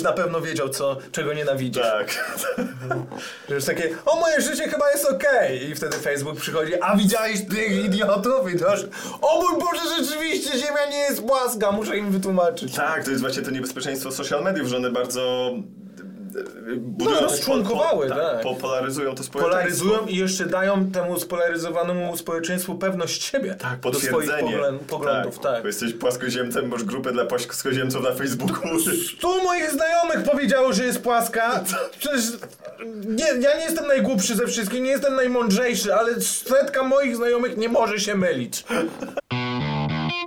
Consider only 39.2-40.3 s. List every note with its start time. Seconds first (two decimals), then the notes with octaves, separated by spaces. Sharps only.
39.32 B2
39.61 D2
39.90 D#2
40.10 F4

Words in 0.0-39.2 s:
na pewno wiedział, co, czego nienawidzisz. Tak. Że jest takie, o moje życie chyba jest okej. I wtedy Facebook przychodzi, a widziałeś tych idiotów? I to o mój Boże, rzeczywiście Ziemia nie jest płaska, muszę im wytłumaczyć. Tak, to jest właśnie to niebezpieczeństwo social mediów, że one bardzo e, budują... rozczłonkowały, tak. po, polaryzują to społeczeństwo. Polaryzują i jeszcze dają temu spolaryzowanemu społeczeństwu pewność siebie. Tak, do swoich potwierdzenie. poglę- poglądów, tak. Bo jesteś płaskoziemcem, masz grupę dla płaskoziemców na Facebooku. Stu moich znajomych powiedziało, że jest płaska. Przecież nie, ja nie jestem najgłupszy ze wszystkich, nie jestem najmądrzejszy, ale setka moich znajomych nie może się mylić.